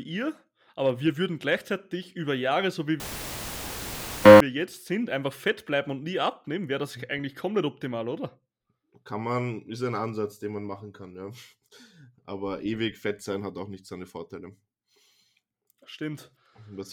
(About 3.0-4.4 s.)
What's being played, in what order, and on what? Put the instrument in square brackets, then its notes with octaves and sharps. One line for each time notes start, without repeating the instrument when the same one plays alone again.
[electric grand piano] G#2 [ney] C5